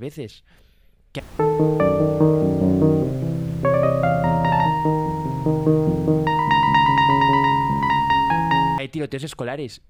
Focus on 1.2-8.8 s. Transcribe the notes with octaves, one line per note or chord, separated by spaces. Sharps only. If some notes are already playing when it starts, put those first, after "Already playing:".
D#3 A4
D#3
F#2 D5
D#3
D#3
F#2
F#2
D#3
C3
E3
E2
C3 C#5
D5
C3 D#5
E2 F5
E2 A#5
C3 A#5
A5
A#5
D#3
D#3
F2
C3
D#3
D#3
F2
D#3
C#2 A#5
B5
C#2 A#5
C#2 B5
A#5
C#3 B5
A#5
C#3 B5
A#5
C#3 B5
C#2 A#5
C#2
B5
D2 A#5
C#3 A#5
E3 G#5
C#3 A#5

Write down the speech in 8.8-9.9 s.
hay tiroteos escolares